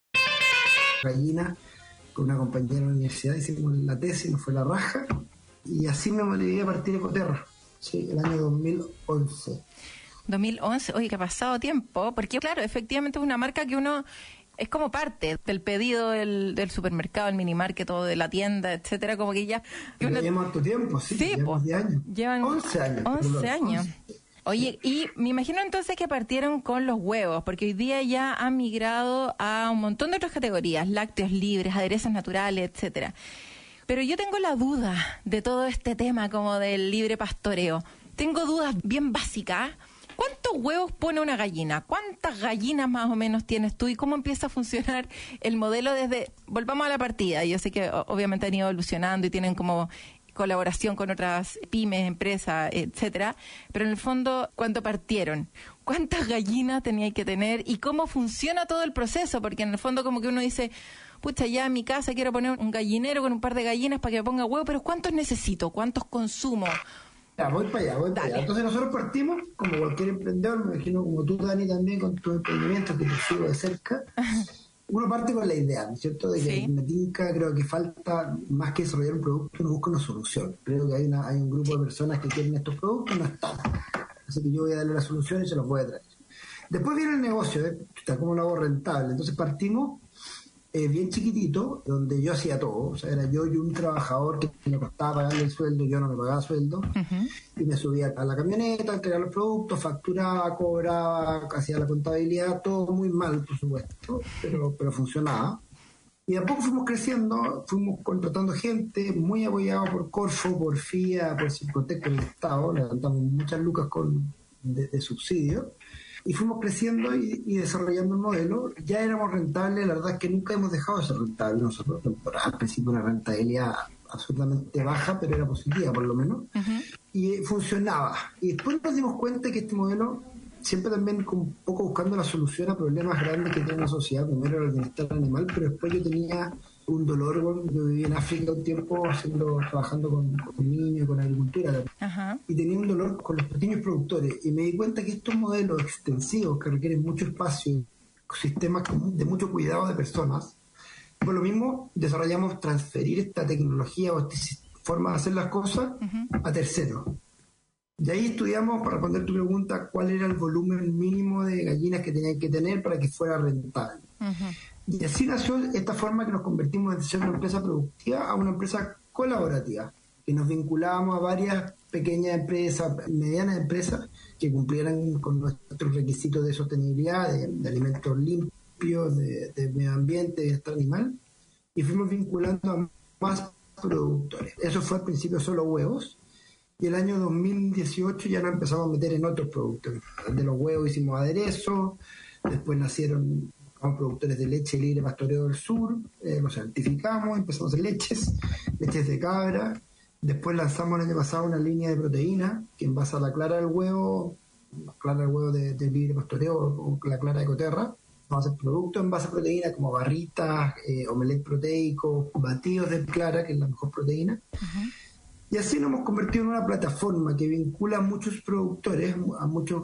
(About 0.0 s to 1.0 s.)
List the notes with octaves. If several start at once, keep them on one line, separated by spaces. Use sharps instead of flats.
C5
D5
C5
B4
C5
C#5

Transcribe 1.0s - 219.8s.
gallinas, con una compañera de la universidad. Hicimos la tesis, nos fue la raja. Y así me motivé a partir de Coterra, sí, el año 2011. 2011, oye, que ha pasado tiempo, porque claro, efectivamente es una marca que uno es como parte del pedido del, del supermercado, el minimarket, todo de la tienda, etcétera, como que ya... Llevamos tu tiempo, sí, sí llevamos 10 años. Llevan 11 años. 11 años. Oye, y me imagino entonces que partieron con los huevos, porque hoy día ya han migrado a un montón de otras categorías, lácteos libres, aderezos naturales, etcétera. Pero yo tengo la duda de todo este tema como del libre pastoreo. Tengo dudas bien básicas. ¿Cuántos huevos pone una gallina? ¿Cuántas gallinas más o menos tienes tú y cómo empieza a funcionar el modelo desde... Volvamos a la partida. Yo sé que obviamente han ido evolucionando y tienen como colaboración con otras pymes, empresas, etcétera, pero en el fondo, ¿cuánto partieron? ¿Cuántas gallinas tenía que tener? ¿Y cómo funciona todo el proceso? Porque en el fondo como que uno dice, pucha, ya en mi casa quiero poner un gallinero con un par de gallinas para que me ponga huevo, pero ¿cuántos necesito? ¿Cuántos consumo? Ya, voy para allá, voy para allá. Entonces nosotros partimos, como cualquier emprendedor, me imagino como tú, Dani, también con tu emprendimiento que te sigo de cerca. uno parte con la idea, ¿no es cierto? De que me tinca, creo que falta más que desarrollar un producto, uno busca una solución. Creo que hay, una, hay un grupo de personas que quieren estos productos, no están. Así que yo voy a darle la solución y se los voy a traer. Después viene el negocio, ¿eh? ¿cómo lo hago rentable? Entonces partimos eh, bien chiquitito, donde yo hacía todo. O sea, era yo y un trabajador que me costaba pagarle el sueldo, yo no me pagaba sueldo. Y me subía a la camioneta, entregaba los productos, facturaba, cobraba, hacía la contabilidad, todo muy mal, por supuesto, pero, pero funcionaba. Y a poco fuimos creciendo, fuimos contratando gente, muy apoyado por Corfo, por FIA, por Circotec, por el Estado, levantamos muchas lucas con, de, de subsidio y fuimos creciendo y, desarrollando un modelo. Ya éramos rentables, la verdad es que nunca hemos dejado de ser rentables nosotros. Al principio una rentabilidad absolutamente baja, pero era positiva por lo menos. Y funcionaba. Y después nos dimos cuenta que este modelo, siempre también un poco buscando la solución a problemas grandes que tiene la sociedad, primero era el bienestar animal, pero después yo tenía un dolor. Yo viví en África un tiempo haciendo, trabajando con, con niños, con agricultura, y tenía un dolor con los pequeños productores. Y me di cuenta que estos modelos extensivos que requieren mucho espacio, sistemas de mucho cuidado de personas, por lo mismo desarrollamos transferir esta tecnología o esta forma de hacer las cosas a terceros. De ahí estudiamos, para responder tu pregunta, cuál era el volumen mínimo de gallinas que tenían que tener para que fuera rentable. Y así nació esta forma que nos convertimos de ser una empresa productiva a una empresa colaborativa, que nos vinculábamos a varias pequeñas empresas, medianas empresas, que cumplieran con nuestros requisitos de sostenibilidad, de, alimentos limpios, de, medio ambiente, de bienestar animal, y fuimos vinculando a más productores. Eso fue al principio solo huevos, y el año 2018 ya nos empezamos a meter en otros productos. De los huevos hicimos aderezo, después nacieron productores de leche libre pastoreo del sur, eh, lo certificamos, empezamos en leches, leches de cabra, después lanzamos el año pasado una línea de proteína que en base a la clara del huevo, la clara del huevo de, libre pastoreo o la clara de coterra, vamos a hacer productos en base a proteína como barritas, eh, omelette proteico, batidos de clara, que es la mejor proteína. Y así nos hemos convertido en una plataforma que vincula a muchos productores, a muchos